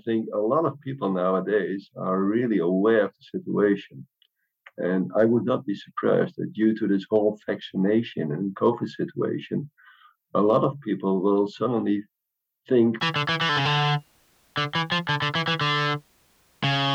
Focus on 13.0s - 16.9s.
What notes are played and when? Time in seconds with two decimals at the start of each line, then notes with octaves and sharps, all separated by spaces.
13.02 E3
13.16 D3
13.29 E3
13.41 E3
13.49 D3
13.57 C#3
13.65 D3
14.57 D3
14.75 E3
14.92 F3
15.09 D3
15.22 D3
15.35 E3
15.48 E3
15.61 D3
16.64 C#3